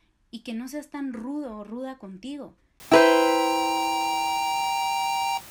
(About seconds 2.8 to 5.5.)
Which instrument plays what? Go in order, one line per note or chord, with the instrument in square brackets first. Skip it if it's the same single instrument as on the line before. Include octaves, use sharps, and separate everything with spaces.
[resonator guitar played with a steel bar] E4 B4 C5 [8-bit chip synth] G5 A#5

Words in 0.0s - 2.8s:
y que no seas tan rudo o ruda contigo,